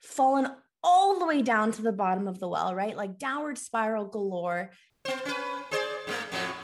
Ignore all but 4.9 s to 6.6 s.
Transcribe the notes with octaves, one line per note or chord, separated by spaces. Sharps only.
B3 C5
C#4 B4
G#4 C5 D5
G#2 F3 A3
F2 A2 F#3